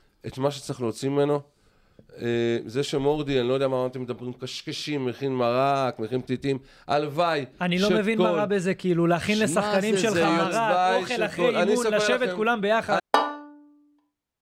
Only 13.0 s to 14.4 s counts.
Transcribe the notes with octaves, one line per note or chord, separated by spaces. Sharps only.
D4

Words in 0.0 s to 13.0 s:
את מה שצריך להוציא ממנו. אה, זה שמורדי, אני לא יודע מה אתם מדברים, קשקשים, מכין מרק, מכין פתיתים, הלוואי אני לא שכל- מבין מה רע בזה, כאילו, להכין לשחקנים זה- שלך זה מרק, אוכל שכל- אחרי אני אימון, לשבת לכם- כולם ביחד.